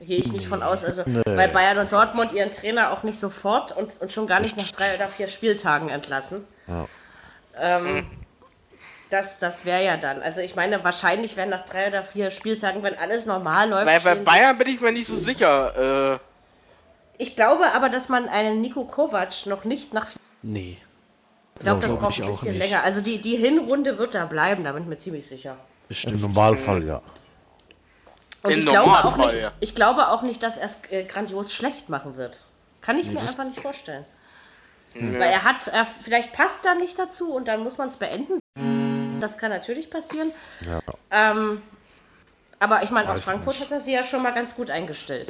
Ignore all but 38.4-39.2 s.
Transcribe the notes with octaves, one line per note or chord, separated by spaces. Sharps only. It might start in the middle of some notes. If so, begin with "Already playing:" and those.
C#3 A#3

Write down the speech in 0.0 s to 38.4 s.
Gehe ich nicht von aus. Also weil Bayern und Dortmund ihren Trainer auch nicht sofort und, und schon gar nicht nach drei oder vier Spieltagen entlassen. Ja. Ähm, das das wäre ja dann. Also ich meine, wahrscheinlich werden nach drei oder vier Spieltagen, wenn alles normal läuft. Weil bei Bayern bin ich mir nicht so sicher. Äh, Ich glaube aber, dass man einen Nico Kovac noch nicht nach Nee. Ich glaube, das glaub braucht ein bisschen länger. Also die, die Hinrunde wird da bleiben, da bin ich mir ziemlich sicher. Im Bestimmt. Normalfall, ja. Und Im ich glaube, auch nicht, ja. ich glaube auch nicht, dass er es äh, grandios schlecht machen wird. Kann ich mir einfach nicht vorstellen. Weil er hat, er, vielleicht passt da nicht dazu und dann muss man es beenden.